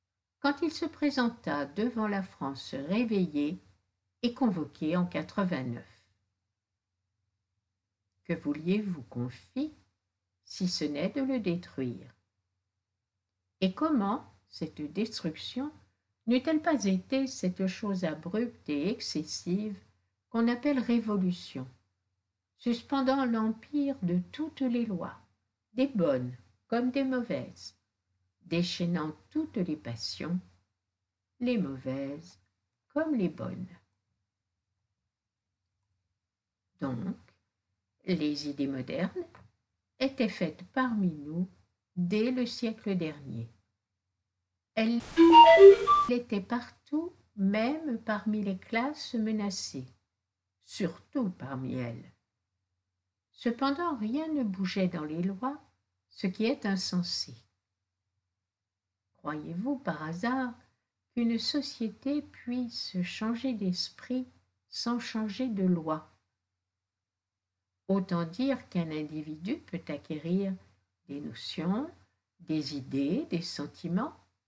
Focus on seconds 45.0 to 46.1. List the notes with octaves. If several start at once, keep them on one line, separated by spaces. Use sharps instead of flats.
E4
A#5
E5
G4
A#4
D6